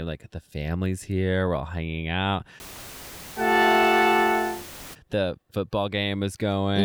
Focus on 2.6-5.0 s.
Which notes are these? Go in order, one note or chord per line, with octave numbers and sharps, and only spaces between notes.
A3 F4 G4 E5 F#5 A5